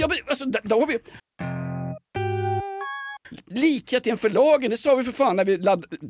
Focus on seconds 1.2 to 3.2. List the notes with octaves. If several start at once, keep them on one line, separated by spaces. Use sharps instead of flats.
F2 C3 D#5
G#2 F#4 G4 G5
G#5 C#6 G#6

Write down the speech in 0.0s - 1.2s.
Ja, men, alltså, där, där har vi